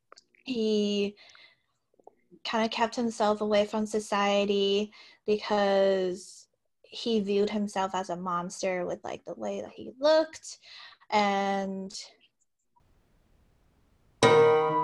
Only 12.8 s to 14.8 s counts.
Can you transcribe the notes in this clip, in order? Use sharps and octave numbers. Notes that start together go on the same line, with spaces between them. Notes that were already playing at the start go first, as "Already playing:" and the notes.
D#3 B5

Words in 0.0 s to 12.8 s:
he kind of kept himself away from society because he viewed himself as a monster with like the way that he looked. And